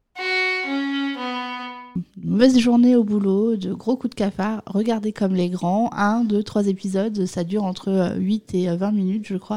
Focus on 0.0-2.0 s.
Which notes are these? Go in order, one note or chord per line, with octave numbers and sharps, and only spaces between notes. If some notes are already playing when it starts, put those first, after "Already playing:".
F#4
C#4
B3